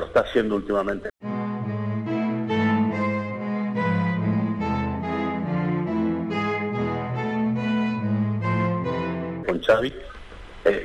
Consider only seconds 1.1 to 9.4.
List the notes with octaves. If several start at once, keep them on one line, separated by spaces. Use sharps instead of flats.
B2 G#3
A2 G#3
B2 A3 E4
G#2 E3 A3 A4
G#2 G#3 C5
B2 G#3
G#2 F3 G#3 B4
A2 G#3
E2 C3 G#3 A4
F2 E3 G#3 G#4
F2 D3 F3 F4
F2 E3 A3 E4
G#2 G#3 G#4
E2 B2 G#3 G#4
B2 A3 A4
B2 A3 B4
A2 G#3
A2 F3 A3 C5
F2 C3 E3 B4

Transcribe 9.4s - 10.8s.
con Xavi. Eh,